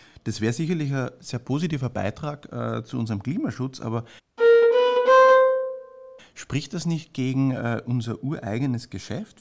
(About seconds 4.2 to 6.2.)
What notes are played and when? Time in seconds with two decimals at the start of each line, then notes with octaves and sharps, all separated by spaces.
4.39 A#4
4.73 B4
5.07 C5